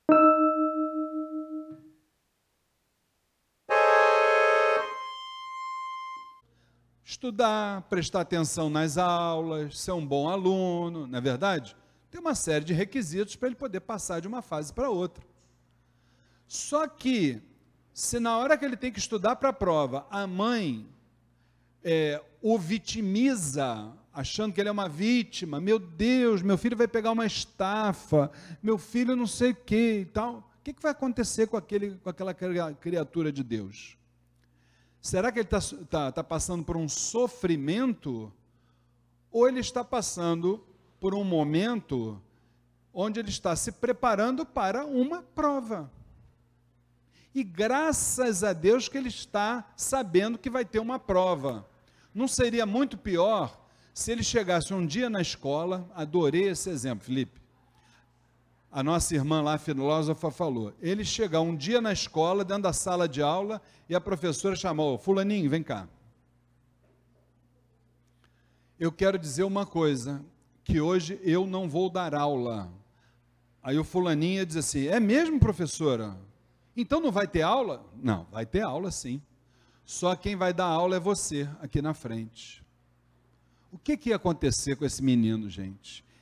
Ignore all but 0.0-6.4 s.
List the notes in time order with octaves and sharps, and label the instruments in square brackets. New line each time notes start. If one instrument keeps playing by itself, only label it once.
[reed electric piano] D#4 E6
[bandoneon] G#4 A4 C5 C#5 D#5 G#5
C6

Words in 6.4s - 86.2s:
Estudar, prestar atenção nas aulas, ser um bom aluno, não é verdade? Tem uma série de requisitos para ele poder passar de uma fase para outra. Só que, se na hora que ele tem que estudar para a prova, a mãe é, o vitimiza, achando que ele é uma vítima. Meu Deus, meu filho vai pegar uma estafa, meu filho não sei o que e tal. O que, que vai acontecer com, aquele, com aquela criatura de Deus? Será que ele está tá, tá passando por um sofrimento? Ou ele está passando por um momento onde ele está se preparando para uma prova? E graças a Deus que ele está sabendo que vai ter uma prova. Não seria muito pior se ele chegasse um dia na escola, adorei esse exemplo, Felipe. A nossa irmã lá, filósofa, falou: ele chegar um dia na escola, dentro da sala de aula, e a professora chamou: Fulaninho, vem cá. Eu quero dizer uma coisa, que hoje eu não vou dar aula. Aí o fulaninho diz assim: É mesmo, professora? Então não vai ter aula? Não, vai ter aula sim. Só quem vai dar aula é você, aqui na frente. O que, que ia acontecer com esse menino, gente?